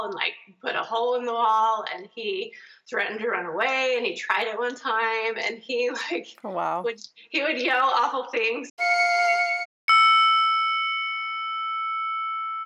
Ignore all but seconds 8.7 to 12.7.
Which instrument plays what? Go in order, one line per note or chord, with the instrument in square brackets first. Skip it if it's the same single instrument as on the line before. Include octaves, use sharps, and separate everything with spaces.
[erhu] F5 [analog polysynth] C#7
[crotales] E6 C#7